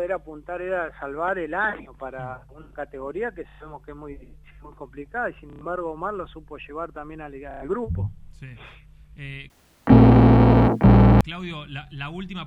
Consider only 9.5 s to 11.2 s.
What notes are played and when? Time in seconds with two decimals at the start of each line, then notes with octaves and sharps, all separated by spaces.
9.90 A#1 A#2 A3 C4
10.84 A#1 A#2 G3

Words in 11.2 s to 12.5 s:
Claudio, la, la última